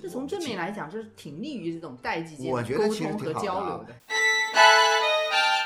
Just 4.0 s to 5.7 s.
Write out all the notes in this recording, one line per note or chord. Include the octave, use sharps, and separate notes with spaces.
A4 B6
A4 E5 G#5 A5 B5 F#6
D#5
G5 A5 F6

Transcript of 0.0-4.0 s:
这从正面来讲，这是挺利于这种代际间我的沟觉得其实通和挺好的啊交流的，。